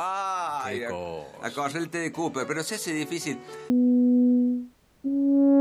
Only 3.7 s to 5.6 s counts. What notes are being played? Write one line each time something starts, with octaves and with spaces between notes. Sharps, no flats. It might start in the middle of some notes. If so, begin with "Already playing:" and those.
Already playing: B3
C#4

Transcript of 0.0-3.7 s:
¡Ay! A, correr el té de Cooper, pero se hace difícil.